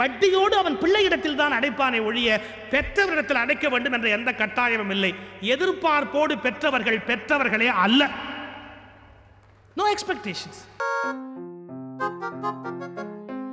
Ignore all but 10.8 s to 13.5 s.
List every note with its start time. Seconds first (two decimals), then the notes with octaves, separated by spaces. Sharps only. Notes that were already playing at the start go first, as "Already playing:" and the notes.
Already playing: A#4 C#5
11.04 C4
11.36 F3
11.69 C3
12.00 F3 G#4 C5
12.21 G4 A#4
12.32 C3
12.43 F4 G#4
12.64 F3 G4 A#4
12.80 C#5 F5
12.96 G#3 C#5 F5
13.29 C4